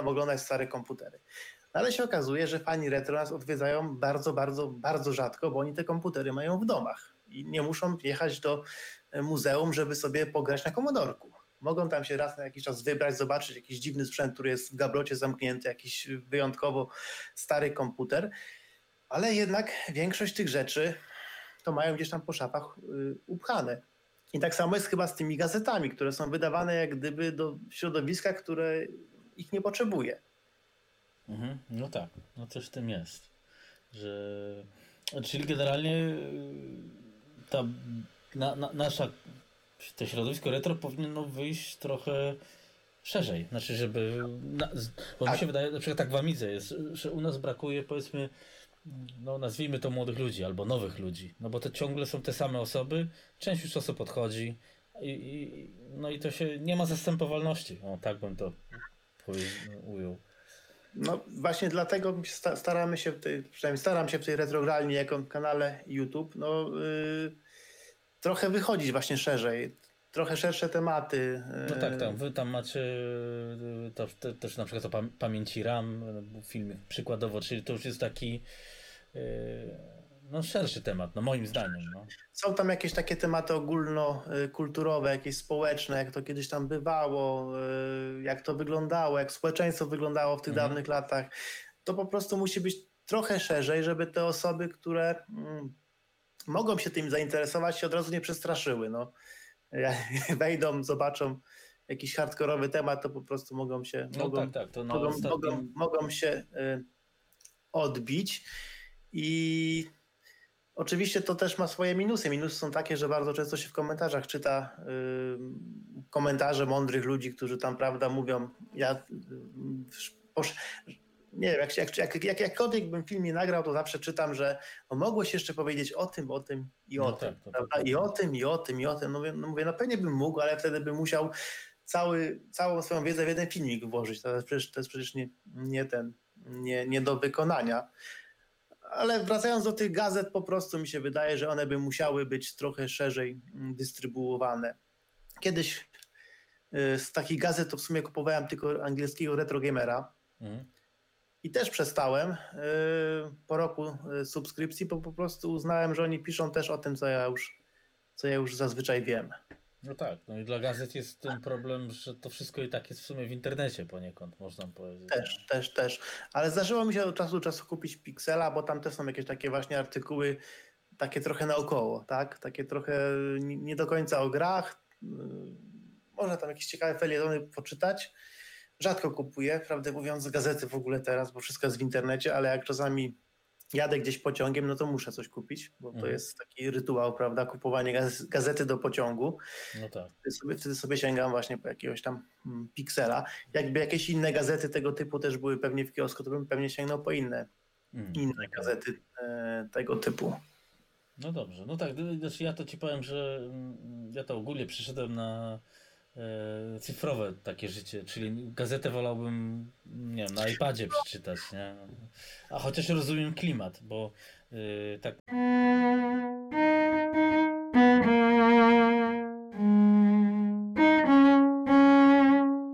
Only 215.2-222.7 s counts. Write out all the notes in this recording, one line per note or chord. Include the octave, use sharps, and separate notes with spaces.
B3
D#4
D#4
B3
A#3
G#3
D#4
C#4
C#4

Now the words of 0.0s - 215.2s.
oglądać stare komputery. Ale się okazuje, że fani retro nas odwiedzają bardzo, bardzo, bardzo rzadko, bo oni te komputery mają w domach i nie muszą jechać do e, muzeum, żeby sobie pograć na komodorku. Mogą tam się raz na jakiś czas wybrać, zobaczyć jakiś dziwny sprzęt, który jest w gablocie zamknięty, jakiś wyjątkowo stary komputer, ale jednak większość tych rzeczy to mają gdzieś tam po szafach y, upchane. I tak samo jest chyba z tymi gazetami, które są wydawane jak gdyby do środowiska, które ich nie potrzebuje. Mhm, no tak, no coś w tym jest. Że, czyli generalnie y, ta na, na, nasza to środowisko retro powinno wyjść trochę szerzej. Znaczy, żeby. Na, bo mi się wydaje, na przykład tak w Amidze jest, że u nas brakuje powiedzmy no nazwijmy to młodych ludzi albo nowych ludzi, no bo to ciągle są te same osoby, część już osób podchodzi i, i no i to się, nie ma zastępowalności, o tak bym to ujął. No właśnie dlatego staramy się, przynajmniej staram się w tej retrogralni jako kanale YouTube, no yy, trochę wychodzić właśnie szerzej, trochę szersze tematy. No tak, tam, wy tam macie to, to, też na przykład o pamięci RAM, film przykładowo, czyli to już jest taki yy, no szerszy temat, no moim zdaniem. No. Są tam jakieś takie tematy ogólnokulturowe, jakieś społeczne, jak to kiedyś tam bywało, y, jak to wyglądało, jak społeczeństwo wyglądało w tych mhm. dawnych latach. To po prostu musi być trochę szerzej, żeby te osoby, które mm, mogą się tym zainteresować, się od razu nie przestraszyły. No. Wejdą, zobaczą jakiś hardkorowy temat, to po prostu mogą się, no mogą, tak, tak, to mogą, ostatnim... mogą, mogą się y, odbić. I Oczywiście to też ma swoje minusy. Minusy są takie, że bardzo często się w komentarzach czyta komentarze mądrych ludzi, którzy tam, prawda, mówią, ja y, nie wiem, jak, jak, jak, jak, jakkolwiek bym film nie nagrał, to zawsze czytam, że no, mogło się jeszcze powiedzieć o tym, o tym i o no tym, tak, prawda? I o tym, i o tym, i o tym. No, no mówię, no pewnie bym mógł, ale wtedy bym musiał cały, całą swoją wiedzę w jeden filmik włożyć. To jest przecież, to jest przecież nie, nie ten, nie, nie do wykonania ale wracając do tych gazet, po prostu mi się wydaje, że one by musiały być trochę szerzej mm, dystrybuowane. Kiedyś y, z takich gazet to w sumie kupowałem tylko angielskiego Retro Gamera. Mhm. I też przestałem y, po roku y, subskrypcji, bo po prostu uznałem, że oni piszą też o tym, co ja już, co ja już zazwyczaj wiem. No tak, no i dla gazet jest ten problem, że to wszystko i tak jest w sumie w internecie poniekąd, można powiedzieć. Też, też, też. Ale zdarzyło mi się od czasu do czasu kupić Pixela, bo tam też są jakieś takie właśnie artykuły, takie trochę naokoło, tak? Takie trochę nie do końca o grach. Yy, można tam jakieś ciekawe felietony poczytać. Rzadko kupuję, prawdę mówiąc, gazety w ogóle teraz, bo wszystko jest w internecie, ale jak czasami jadę gdzieś pociągiem, no to muszę coś kupić, bo to mhm. jest taki rytuał, prawda, kupowanie gazety do pociągu. No tak. Wtedy sobie, wtedy sobie sięgam właśnie po jakiegoś tam mm, piksela. Jakby jakieś inne gazety tego typu też były pewnie w kiosku, to bym pewnie sięgnął po inne, mm. inne gazety e, tego typu. No dobrze, no tak, znaczy ja to ci powiem, że mm, ja to ogólnie przyszedłem na cyfrowe takie życie, czyli gazetę wolałbym, nie wiem, na iPadzie przeczytać, nie? A chociaż rozumiem klimat, bo yy, tak